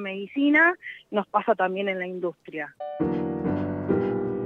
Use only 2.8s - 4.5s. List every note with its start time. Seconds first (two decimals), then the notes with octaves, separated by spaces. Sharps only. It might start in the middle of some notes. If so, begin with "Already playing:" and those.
Already playing: D5 F#5
3.00 E2 D3 F#3 A#3 D4
3.44 G1 G2 F#3 B3 D4
3.88 B1 A#2 G3 B3 G4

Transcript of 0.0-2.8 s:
en medicina, nos pasa también en la industria.